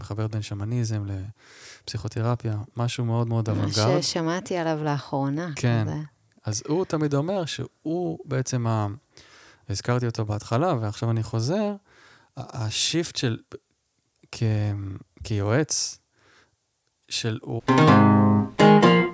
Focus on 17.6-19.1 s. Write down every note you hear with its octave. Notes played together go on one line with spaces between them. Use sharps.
C3
D#3
G#2 C3
D#3 G#3
F3 A#3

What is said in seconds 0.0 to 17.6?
מחברת בין שמניזם לפסיכותרפיה, משהו מאוד מאוד אוונגרד. ששמעתי עליו לאחרונה. כן. כזה. אז הוא תמיד אומר שהוא בעצם, ה... הזכרתי אותו בהתחלה, ועכשיו אני חוזר, השיפט של, כ... כיועץ, של, הוא